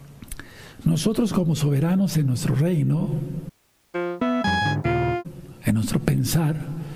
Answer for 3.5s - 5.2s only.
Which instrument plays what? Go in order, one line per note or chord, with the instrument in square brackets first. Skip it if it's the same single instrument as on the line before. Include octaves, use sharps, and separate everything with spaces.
[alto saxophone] F3
[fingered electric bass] B3 [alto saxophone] E5
[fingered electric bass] F2 G3 [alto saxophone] G#5
[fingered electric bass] G#2 D3
[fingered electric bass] D#2 A#2 C#3 [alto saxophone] F4